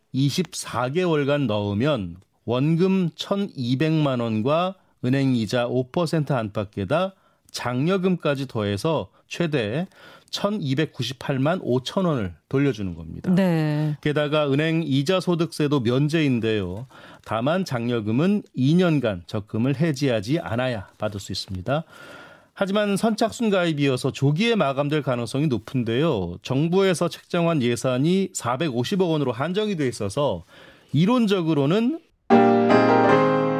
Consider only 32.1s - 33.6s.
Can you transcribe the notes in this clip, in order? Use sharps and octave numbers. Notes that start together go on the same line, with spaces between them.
A#2 G3 A#3 D4 G4
A#2 G3 C4 D#4 G#4
G4 A#4
D5
D#3 G#3 C4 G#4 C5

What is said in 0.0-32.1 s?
24개월간 넣으면 원금 1,200만 원과 은행 이자 5% 안팎에다 장려금까지 더해서 최대 1,298만 5천 원을 돌려주는 겁니다. 네. 게다가 은행 이자 소득세도 면제인데요. 다만 장려금은 2년간 적금을 해지하지 않아야 받을 수 있습니다. 하지만 선착순 가입이어서 조기에 마감될 가능성이 높은데요. 정부에서 책정한 예산이 450억 원으로 한정이 돼 있어서 이론적으로는